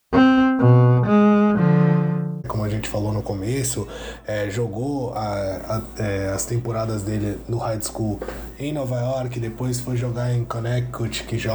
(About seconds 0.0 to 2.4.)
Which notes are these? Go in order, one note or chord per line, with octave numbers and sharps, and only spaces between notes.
C4
B2
G#3
D3 F3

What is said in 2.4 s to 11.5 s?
Como a gente falou no começo, é, jogou a, a, é, as temporadas dele no high school em Nova York, depois foi jogar em Connecticut, que,